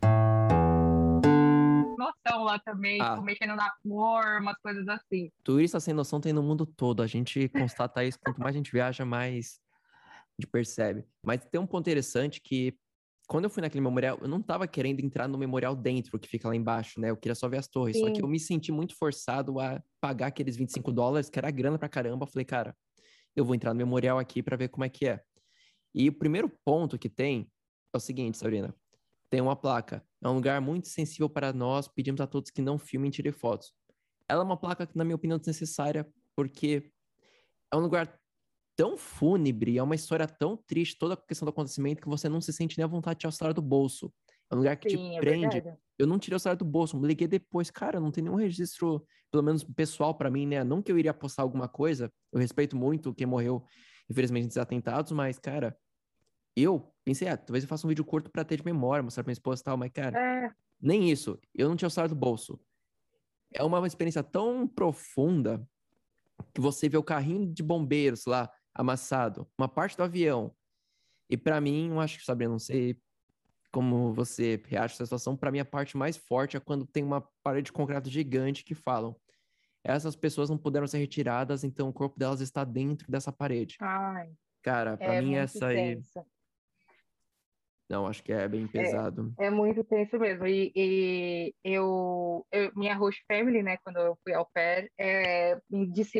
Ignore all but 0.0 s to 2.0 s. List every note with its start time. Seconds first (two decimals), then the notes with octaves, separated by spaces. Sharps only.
0.03 A2
0.50 E2
1.23 D3